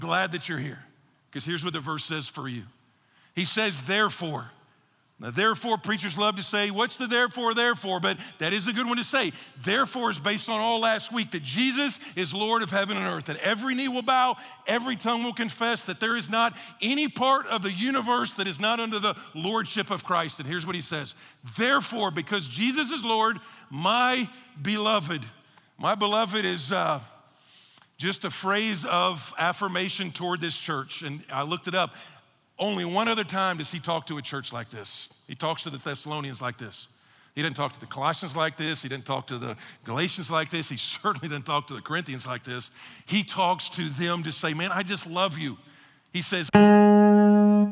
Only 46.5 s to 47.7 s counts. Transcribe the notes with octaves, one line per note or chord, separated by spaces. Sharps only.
G#3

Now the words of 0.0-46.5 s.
glad that you're here because here's what the verse says for you. He says, therefore, now, therefore, preachers love to say, What's the therefore, therefore? But that is a good one to say. Therefore is based on all last week that Jesus is Lord of heaven and earth, that every knee will bow, every tongue will confess that there is not any part of the universe that is not under the lordship of Christ. And here's what he says Therefore, because Jesus is Lord, my beloved, my beloved is. Uh, just a phrase of affirmation toward this church. And I looked it up. Only one other time does he talk to a church like this. He talks to the Thessalonians like this. He didn't talk to the Colossians like this. He didn't talk to the Galatians like this. He certainly didn't talk to the Corinthians like this. He talks to them to say, Man, I just love you. He says,